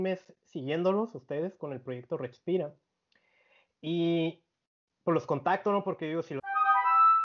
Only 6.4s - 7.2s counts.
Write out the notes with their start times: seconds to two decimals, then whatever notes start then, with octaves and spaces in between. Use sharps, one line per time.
6.44 G5
6.54 D#6
6.65 G5
6.75 B5
6.85 E6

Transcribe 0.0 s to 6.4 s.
mes siguiéndolos ustedes con el proyecto Respira. Y pues los contacto, ¿no? Porque digo, si lo